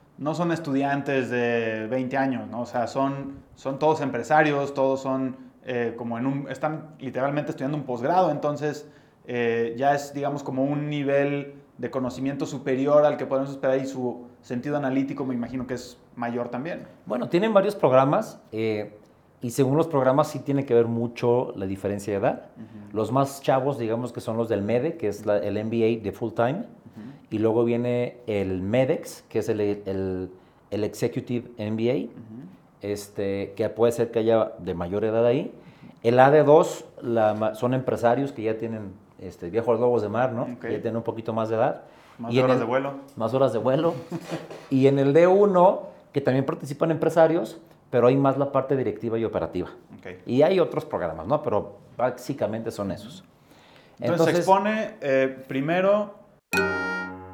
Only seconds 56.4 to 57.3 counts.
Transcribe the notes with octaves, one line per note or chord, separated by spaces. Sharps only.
F#2 D#4 G4 A#4 G5 F#6 D#7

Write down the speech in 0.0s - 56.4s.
no son estudiantes de 20 años, ¿no? O sea, son, son todos empresarios, todos son eh, como en un... están literalmente estudiando un posgrado, entonces eh, ya es, digamos, como un nivel de conocimiento superior al que podemos esperar y su sentido analítico me imagino que es mayor también. Bueno, tienen varios programas. Eh, y según los programas sí tiene que ver mucho la diferencia de edad. Los más chavos, digamos que son los del MEDE, que es el MBA de full time. Y luego viene el MEDEX, que es el, el, el Executive MBA, este, que puede ser que haya de mayor edad ahí. El AD2 la, son empresarios que ya tienen este, viejos lobos de mar, ¿no? Que ya tienen un poquito más de edad. Más horas de vuelo. Más horas de vuelo. y en el D1, que también participan empresarios, pero hay más la parte directiva y operativa. Y hay otros programas, ¿no? Pero básicamente son esos. Entonces, se expone eh, primero